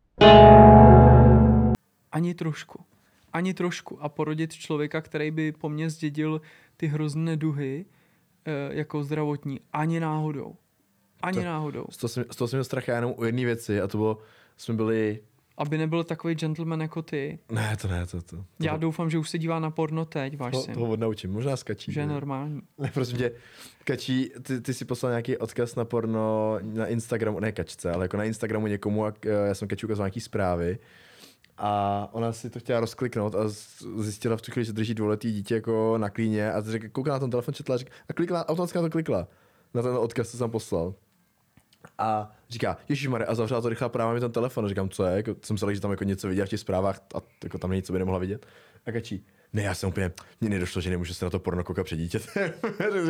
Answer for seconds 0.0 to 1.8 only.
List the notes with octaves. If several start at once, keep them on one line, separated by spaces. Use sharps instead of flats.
D2 B2 G#3 A3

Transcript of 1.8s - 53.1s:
Ani trošku. Ani trošku. A porodit člověka, který by po mně zdědil ty hrozné duhy eh, jako zdravotní. Ani náhodou. Ani To- náhodou. Z toho, jsem, z toho jsem měl strach jenom u jedné věci a to bylo, jsme byli, Aby nebyl takový gentleman jako ty. ne, to ne, to, to, to Já doufám, že už se dívá na porno teď, váš to, syn. toho odnaučím, možná skačí. Že je normální. Ne, prosím tě, Kačí, ty, ty si poslal nějaký odkaz na porno na Instagramu, ne Kačce, ale jako na Instagramu někomu a k- já jsem Kači ukazoval nějaký zprávy a ona si to chtěla rozkliknout a zjistila v tu chvíli, že drží dvouletý dítě jako na klíně a řekla, koukala na ten telefon, četla a, řekla, a klikla, automaticky na to klikla. Na ten odkaz, co jsem poslal. A říká, Ježíš a zavřela to rychle právě mi ten telefon. A říkám, co je? Jako, jsem myslel, že tam jako něco viděl v těch zprávách a jako tam nic, co by nemohla vidět. A kačí, ne, já jsem úplně, mně nedošlo, že nemůžu se na to porno koukat před dítětem.